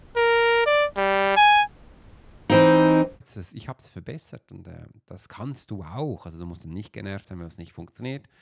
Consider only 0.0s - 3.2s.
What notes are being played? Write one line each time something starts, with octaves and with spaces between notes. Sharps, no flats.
A#4
D5
G3
G#5
E3 C4 D#4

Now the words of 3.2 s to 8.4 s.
jetzt das, ich habe es verbessert und äh, das kannst du auch. Also du musst nicht genervt sein, wenn es nicht funktioniert.